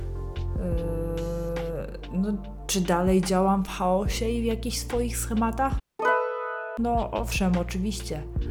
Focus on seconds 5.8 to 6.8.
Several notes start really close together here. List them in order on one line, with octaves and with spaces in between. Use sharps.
A4 D#5 B4 E5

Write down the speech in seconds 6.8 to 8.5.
No owszem, oczywiście,